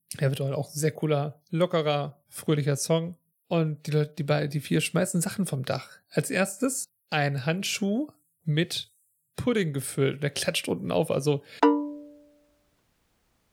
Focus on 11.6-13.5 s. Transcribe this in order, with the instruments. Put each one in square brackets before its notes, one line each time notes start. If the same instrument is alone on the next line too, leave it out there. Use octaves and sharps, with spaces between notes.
[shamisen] D4 A#4 B5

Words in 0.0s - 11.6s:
Have It All, auch ein sehr cooler, lockerer, fröhlicher Song. Und die Leute, die, die vier schmeißen Sachen vom Dach. Als erstes ein Handschuh mit Pudding gefüllt. Der klatscht unten auf, also